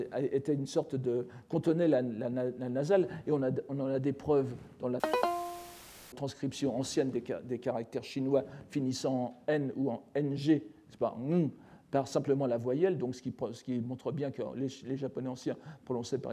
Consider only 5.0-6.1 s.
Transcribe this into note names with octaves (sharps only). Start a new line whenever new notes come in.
D#4
B4
F4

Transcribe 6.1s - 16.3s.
transcription ancienne des, caractères chinois finissant en n ou en ng, c'est pas par simplement la voyelle, donc ce qui, montre bien que les, Japonais anciens prononçaient par